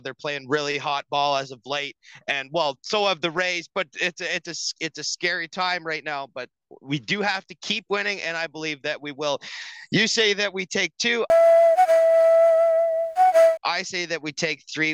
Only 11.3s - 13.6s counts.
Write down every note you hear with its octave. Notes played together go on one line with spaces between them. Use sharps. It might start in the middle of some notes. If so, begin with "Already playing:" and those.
Already playing: E5
F#5
E5
F#5
E5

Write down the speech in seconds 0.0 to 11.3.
They're playing really hot ball as of late, and well, so have the Rays. But it's a, it's a it's a scary time right now. But we do have to keep winning, and I believe that we will. You say that we take two.